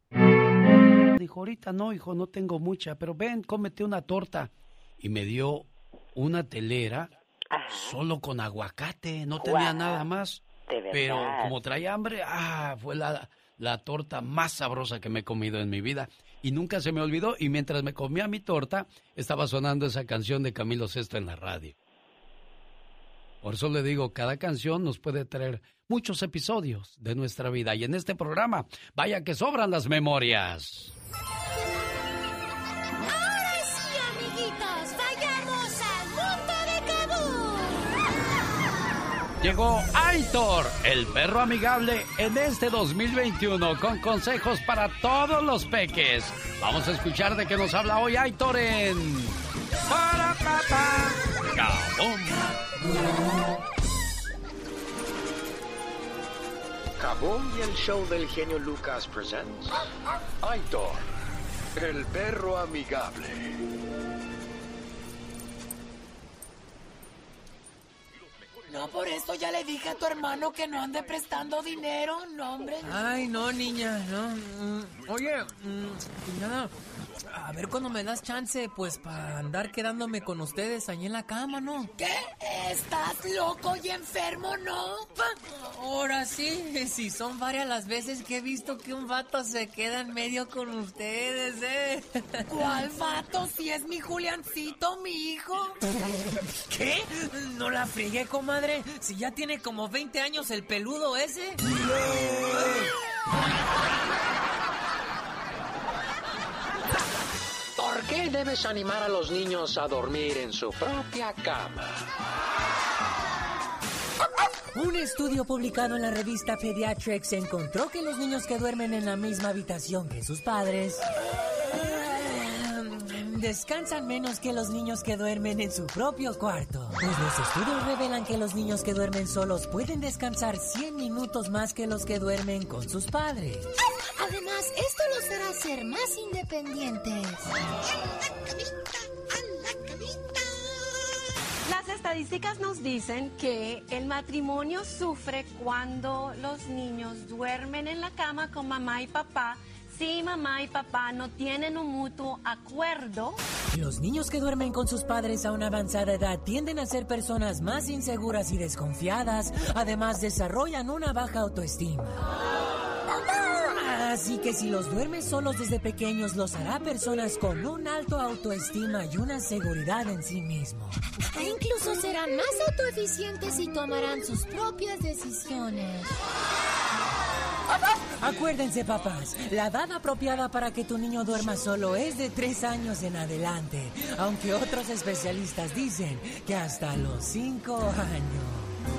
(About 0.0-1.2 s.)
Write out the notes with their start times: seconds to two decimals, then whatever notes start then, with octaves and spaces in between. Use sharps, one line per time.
0.14 B2 F#3 A4
0.62 G#3 C4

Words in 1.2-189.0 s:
Dijo, ahorita no, hijo, no tengo mucha, pero ven, cómete una torta. Y me dio una telera solo con aguacate, no tenía nada más. Pero como traía hambre, ah, fue la, la torta más sabrosa que me he comido en mi vida. Y nunca se me olvidó. Y mientras me comía mi torta, estaba sonando esa canción de Camilo Sesto en la radio. Por eso le digo, cada canción nos puede traer muchos episodios de nuestra vida. Y en este programa, vaya que sobran las memorias. Llegó Aitor, el perro amigable, en este 2021 con consejos para todos los peques. Vamos a escuchar de qué nos habla hoy Aitor en... Para papá, Kabum y el show del genio Lucas presents Aitor, el perro amigable. No, por eso ya le dije a tu hermano que no ande prestando dinero, no, hombre. Ay, no, niña, no. Mm, Oye, mm, nada. A ver cuando me das chance, pues para andar quedándome con ustedes ahí en la cama, ¿no? ¿Qué? ¿Estás loco y enfermo, no? Ahora sí, sí, son varias las veces que he visto que un vato se queda en medio con ustedes, ¿eh? ¿Cuál vato? Si es mi Juliancito, mi hijo. ¿Qué? No la friegue, comadre. Si ya tiene como 20 años el peludo ese. ¿Por qué debes animar a los niños a dormir en su propia cama? Un estudio publicado en la revista Pediatrics encontró que los niños que duermen en la misma habitación que sus padres descansan menos que los niños que duermen en su propio cuarto. Pues los estudios revelan que los niños que duermen solos pueden descansar 100 minutos más que los que duermen con sus padres. Además, esto los hará ser más independientes. Las estadísticas nos dicen que el matrimonio sufre cuando los niños duermen en la cama con mamá y papá si mamá y papá no tienen un mutuo acuerdo. Los niños que duermen con sus padres a una avanzada edad tienden a ser personas más inseguras y desconfiadas. Además, desarrollan una baja autoestima. Así que si los duermes solos desde pequeños, los hará personas con un alto autoestima y una seguridad en sí mismos. E incluso serán más autoeficientes y tomarán sus propias decisiones. Acuérdense, papás, la edad apropiada para que tu niño duerma solo es de tres años en adelante, aunque otros especialistas dicen que hasta los cinco años.